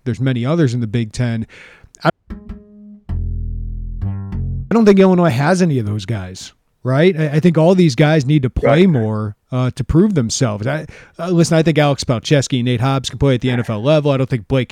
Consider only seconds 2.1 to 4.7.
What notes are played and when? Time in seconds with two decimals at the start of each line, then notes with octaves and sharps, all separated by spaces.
2.30 G#3
2.49 G#3
3.09 E1
4.02 G2
4.32 F1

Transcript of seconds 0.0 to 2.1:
there's many others in the Big Ten. I